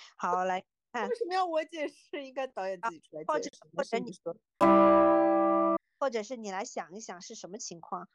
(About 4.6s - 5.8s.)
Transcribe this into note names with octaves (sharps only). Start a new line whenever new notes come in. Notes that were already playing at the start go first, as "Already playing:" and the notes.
G3 E4